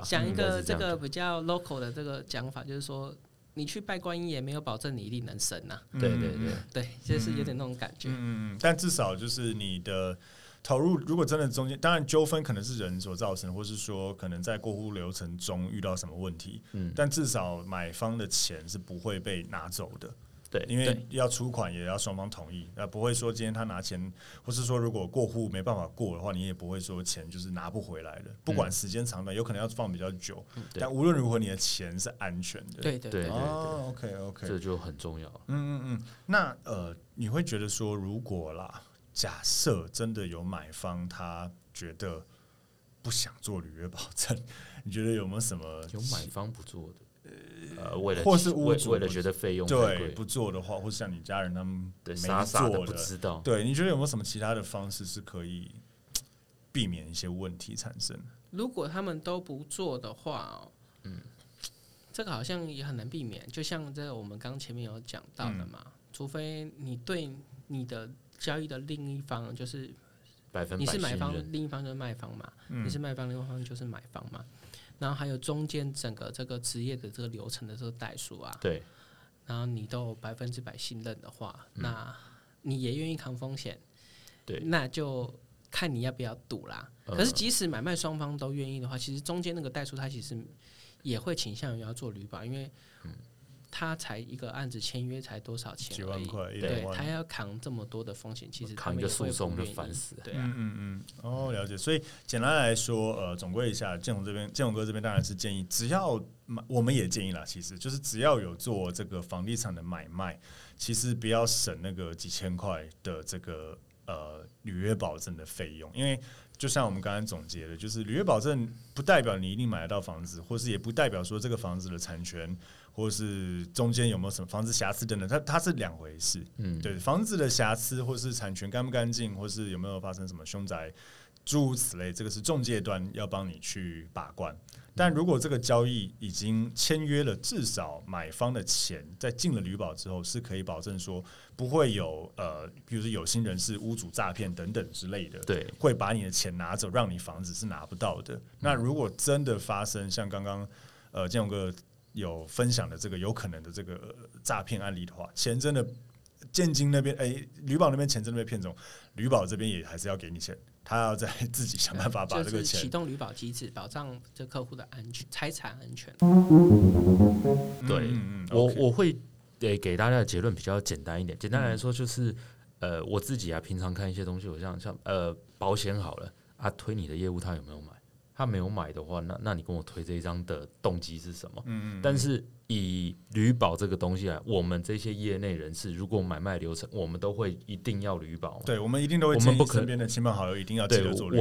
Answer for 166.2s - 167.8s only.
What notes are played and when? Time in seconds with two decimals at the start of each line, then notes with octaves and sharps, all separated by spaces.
166.22 F3
166.32 F#3
166.50 D#3
166.57 F3
166.70 G#2
166.82 F#2
166.94 F2
167.07 F#2
167.20 G#2
167.45 C#3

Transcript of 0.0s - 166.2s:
讲一个这个比较 local 的这个讲法，就是说。你去拜观音也没有保证你一定能生呐、啊。对对对对，就是有点那种感觉。嗯嗯，但至少就是你的投入，如果真的中间，当然纠纷可能是人所造成，或是说可能在过户流程中遇到什么问题。嗯，但至少买方的钱是不会被拿走的。对，因为要出款也要双方同意，那不会说今天他拿钱，或是说如果过户没办法过的话，你也不会说钱就是拿不回来的。不管时间长短，有可能要放比较久，但无论如何，你的钱是安全的。对对对哦，OK OK，这就很重要。嗯嗯嗯，那呃，你会觉得说，如果啦，假设真的有买方他觉得不想做履约保证，你觉得有没有什么有买方不做的？呃，为了或是屋主为了觉得费用对不做的话，或是像你家人他们没做的，傻傻的不知道，对，你觉得有没有什么其他的方式是可以避免一些问题产生？如果他们都不做的话，嗯，这个好像也很难避免。就像这个我们刚前面有讲到的嘛，嗯、除非你对你的交易的另一方就是百分百，你是买方，另一方就是卖方嘛，嗯、你是卖方，另一方就是买方嘛。然后还有中间整个这个职业的这个流程的这个代数啊，对，然后你都百分之百信任的话，嗯、那你也愿意扛风险，对，那就看你要不要赌啦。嗯、可是即使买卖双方都愿意的话，其实中间那个代数它其实也会倾向于要做履保，因为嗯。他才一个案子签约才多少钱？几万块，对，他要扛这么多的风险，其实扛一个诉讼就烦死。对啊，嗯嗯嗯，哦，了解。所以简单来说，呃，总归一下，建宏这边，建宏哥这边当然是建议，只要我们也建议啦，其实就是只要有做这个房地产的买卖，其实不要省那个几千块的这个呃履约保证的费用，因为。就像我们刚刚总结的，就是履约保证不代表你一定买得到房子，或是也不代表说这个房子的产权，或是中间有没有什么房子瑕疵等等，它它是两回事。嗯，对，房子的瑕疵或是产权干不干净，或是有没有发生什么凶宅。诸如此类，这个是中介端要帮你去把关。但如果这个交易已经签约了，至少买方的钱在进了旅保之后，是可以保证说不会有呃，比如说有心人士、屋主诈骗等等之类的，对，会把你的钱拿走，让你房子是拿不到的。那如果真的发生像刚刚呃建勇哥有分享的这个有可能的这个诈骗案例的话，钱真的建金那边哎，履保那边钱真的被骗走，履保这边也还是要给你钱。他要再自己想办法 把这个钱启动履保机制，保障这客户的安全、财产安全。